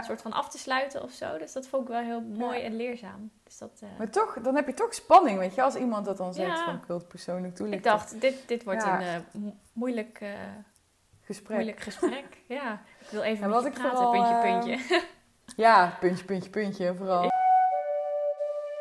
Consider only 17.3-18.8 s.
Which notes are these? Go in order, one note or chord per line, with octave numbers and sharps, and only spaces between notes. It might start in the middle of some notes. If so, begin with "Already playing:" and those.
Already playing: F#5
D5
D5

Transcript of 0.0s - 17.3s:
soort van af te sluiten of zo. Dus dat vond ik wel heel mooi Ja. en leerzaam. Dus dat, eh, Maar toch, dan heb je toch spanning, weet je, als iemand dat dan zegt van ik wil het persoonlijk ik toelichten. dacht, dit, dit wordt een eh, mo- moeilijk, eh, Gesprek. moeilijk gesprek. ja, ik wil even En wat ik praten, vooral, puntje, puntje. Ja, puntje, puntje, puntje, vooral.